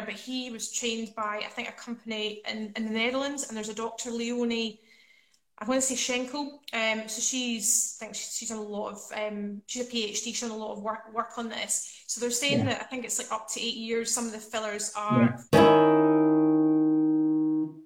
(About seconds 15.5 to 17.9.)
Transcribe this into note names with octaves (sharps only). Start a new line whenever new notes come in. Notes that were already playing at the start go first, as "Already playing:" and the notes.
D#3 C#4 D#4 E4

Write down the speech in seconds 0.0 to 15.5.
But he was trained by I think a company in, in the Netherlands, and there's a Dr. Leonie I want to say Schelke. Um, so she's, I think she's done a lot of, um, she's a PhD, she's done a lot of work work on this. So they're saying yeah. that I think it's like up to eight years. Some of the fillers are yeah.